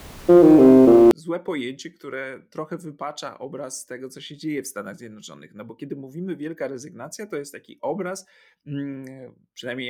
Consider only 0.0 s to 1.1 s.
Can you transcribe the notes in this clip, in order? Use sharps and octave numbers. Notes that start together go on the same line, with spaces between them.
F3
D#3
C3
A#2